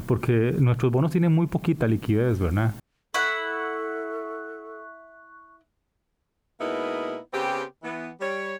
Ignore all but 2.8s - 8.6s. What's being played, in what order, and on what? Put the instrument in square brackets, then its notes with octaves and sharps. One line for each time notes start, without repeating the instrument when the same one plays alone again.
[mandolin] E4 F#5 [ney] A4 [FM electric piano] C#6 F#6
[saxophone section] B2 G#3 A#3 B3 D#4 E4
C#3 B3 C4 G4
E3 B3
G3 C#5